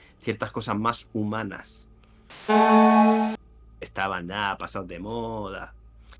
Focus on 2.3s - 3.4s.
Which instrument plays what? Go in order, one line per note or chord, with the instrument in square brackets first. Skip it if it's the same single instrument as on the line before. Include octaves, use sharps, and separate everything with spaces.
[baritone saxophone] A3 [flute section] D#5 F#5 G#5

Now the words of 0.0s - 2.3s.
ciertas cosas más humanas.